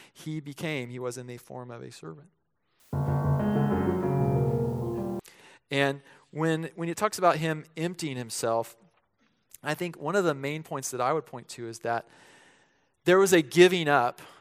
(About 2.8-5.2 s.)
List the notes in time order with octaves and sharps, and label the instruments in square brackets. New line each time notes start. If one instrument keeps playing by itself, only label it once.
[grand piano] G1
G1
G1
G#3
D3
F#2
F#3
C#3
E1
A#3
A#3
A#3
F4
G3